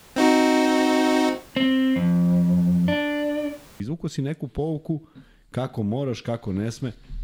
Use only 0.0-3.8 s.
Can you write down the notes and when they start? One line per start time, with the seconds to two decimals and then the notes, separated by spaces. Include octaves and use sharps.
0.16 C4 D#4 F#4
1.56 C4
1.96 F2
2.88 D4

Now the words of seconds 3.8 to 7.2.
izvuko si neku pouku kako moraš, kako ne sme,